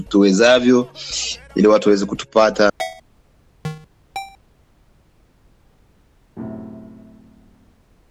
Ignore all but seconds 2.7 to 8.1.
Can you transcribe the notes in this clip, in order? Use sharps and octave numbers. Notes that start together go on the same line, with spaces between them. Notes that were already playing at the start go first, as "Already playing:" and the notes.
E5 F#5
D#3
G5
F#2 A2 C3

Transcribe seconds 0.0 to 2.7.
tuwezavyo ili watu waweze kutupata